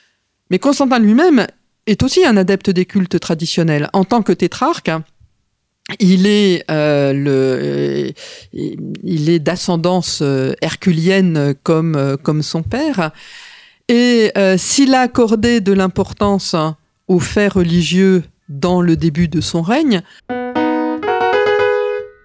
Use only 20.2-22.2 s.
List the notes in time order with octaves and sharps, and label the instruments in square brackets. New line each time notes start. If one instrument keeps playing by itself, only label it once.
[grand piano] B3
B3 D#4
G#4
F#4 A#4
F#4 A#4
G#4 B4
G#4 B4
G#4 B4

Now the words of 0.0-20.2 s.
Mais Constantin lui-même est aussi un adepte des cultes traditionnels. En tant que tétrarque, il est, euh, le, il est d'ascendance herculienne comme, comme son père. Et euh, s'il a accordé de l'importance aux faits religieux dans le début de son règne,